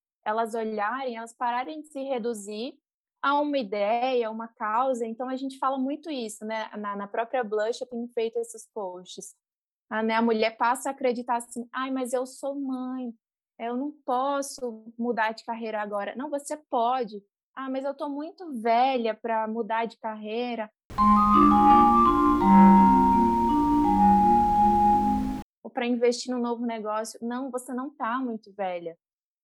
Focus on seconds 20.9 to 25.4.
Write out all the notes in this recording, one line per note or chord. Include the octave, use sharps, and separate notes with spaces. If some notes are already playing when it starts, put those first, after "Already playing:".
G#3 C6
D#6
D4 F4 D6
G#5
A#3 D6
D4 F4 C6
G3 A#5
C4 F4
A#3
D4 F4
G3 G#5
A#3 F4
G#3 G#5
C4 D#4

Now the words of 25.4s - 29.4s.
ou para investir num novo negócio. Não, você não está muito velha.